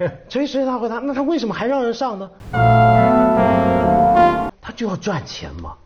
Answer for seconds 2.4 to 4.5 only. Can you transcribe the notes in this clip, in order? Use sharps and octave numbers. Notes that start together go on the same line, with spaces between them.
A#1 A2 F#3 F5
F#3 B3 A4 E5 G5
G2 F#3 A#3 C4
D#2 B2 A3 F5
C#4 F4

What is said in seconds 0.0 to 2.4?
随时他会塌。那他为什么还让人上呢？